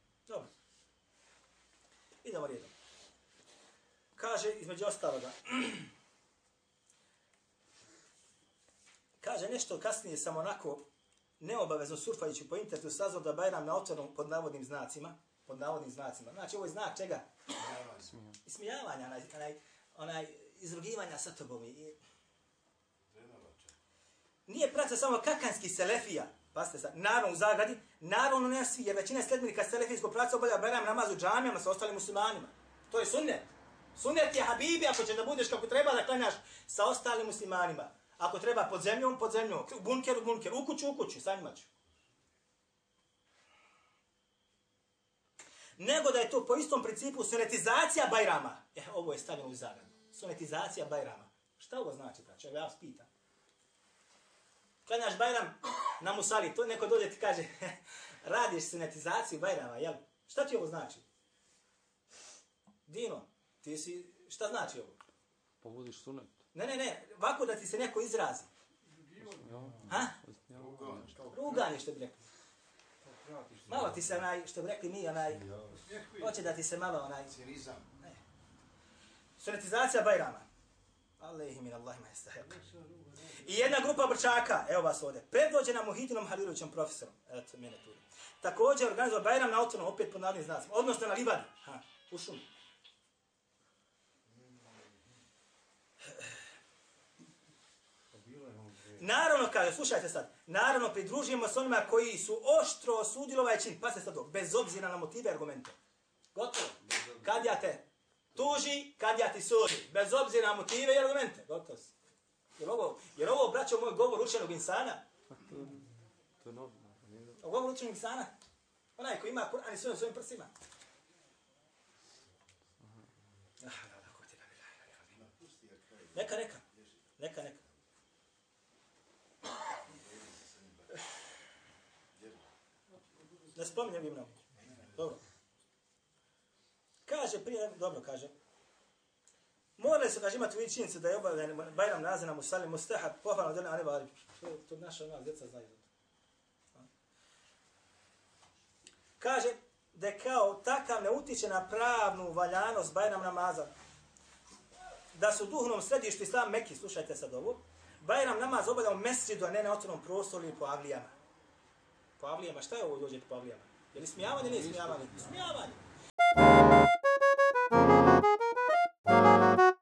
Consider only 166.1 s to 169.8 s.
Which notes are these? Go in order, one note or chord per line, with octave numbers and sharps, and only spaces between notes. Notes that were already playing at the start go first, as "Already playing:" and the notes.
F5
D#2 C#3 G#3 F5
F5
C#5
C#5
C#5
B4
F2 C#3 F3 A#3 A#4
G#4
F#4
G#4
A#4
B4
D#5
F5
G#2 F#3 A#3 F5
G#4
F#4
F#4